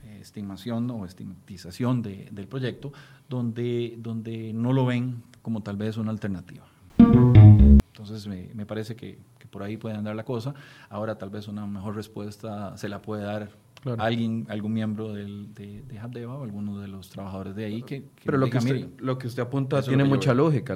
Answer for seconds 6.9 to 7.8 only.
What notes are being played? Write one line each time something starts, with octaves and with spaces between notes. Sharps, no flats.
A#3
B2
G#2
C#2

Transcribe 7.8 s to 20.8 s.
Entonces me, me parece que, que, por ahí puede andar la cosa. Ahora tal vez una mejor respuesta se la puede dar alguien, algún miembro del, de, de Habdeba o alguno de los trabajadores de ahí que... Pero lo que, usted, lo que usted apunta tiene mucha lógica.